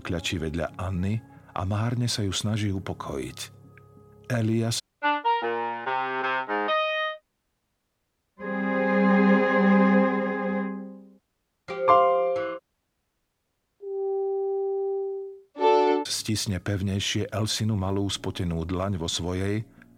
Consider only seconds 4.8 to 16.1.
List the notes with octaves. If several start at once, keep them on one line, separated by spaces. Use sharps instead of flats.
D4
A#4
A#2
C3
C3
G#2
D#5
G3 C4 G#4 C5
F3 G4
F5 C6 D6
E3
G4
D4 F#4 A4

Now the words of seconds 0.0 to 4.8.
kľačí vedľa Anny a márne sa ju snaží upokojiť. Elias